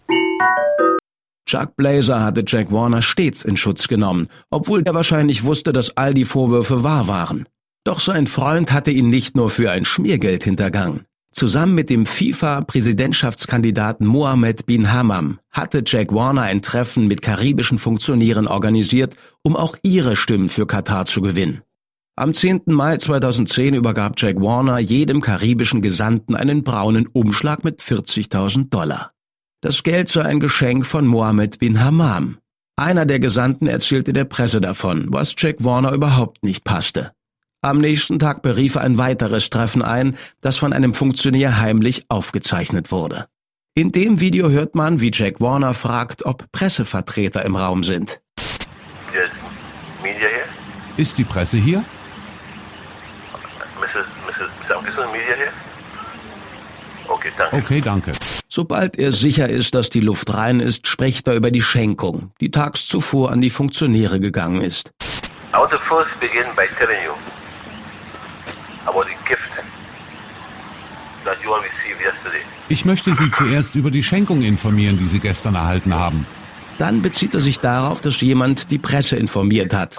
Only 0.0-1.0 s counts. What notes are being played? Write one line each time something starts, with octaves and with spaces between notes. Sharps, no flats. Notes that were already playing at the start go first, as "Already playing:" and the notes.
E4 F#4 A5 C#7 F7 F#7
F#5 B5 C#6 F#6 A#6
D5
E4 F#4 B4 C5 D#6 G6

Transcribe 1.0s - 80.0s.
Chuck Blazer hatte Jack Warner stets in Schutz genommen, obwohl er wahrscheinlich wusste, dass all die Vorwürfe wahr waren. Doch sein Freund hatte ihn nicht nur für ein Schmiergeld hintergangen. Zusammen mit dem FIFA-Präsidentschaftskandidaten Mohammed bin Hammam hatte Jack Warner ein Treffen mit karibischen Funktionären organisiert, um auch ihre Stimmen für Katar zu gewinnen. Am 10. Mai 2010 übergab Jack Warner jedem karibischen Gesandten einen braunen Umschlag mit 40.000 Dollar. Das Geld sei ein Geschenk von Mohammed bin Hammam. Einer der Gesandten erzählte der Presse davon, was Jack Warner überhaupt nicht passte. Am nächsten Tag berief ein weiteres Treffen ein, das von einem Funktionär heimlich aufgezeichnet wurde. In dem Video hört man, wie Jack Warner fragt, ob Pressevertreter im Raum sind. Ist die Presse hier? Okay, danke. Sobald er sicher ist, dass die Luft rein ist, spricht er über die Schenkung, die tags zuvor an die Funktionäre gegangen ist. I want to first begin by telling you about the gift that you all receive Ich möchte Sie zuerst über die Schenkung informieren, die Sie gestern erhalten haben. Dann bezieht er sich darauf, dass jemand die Presse informiert hat.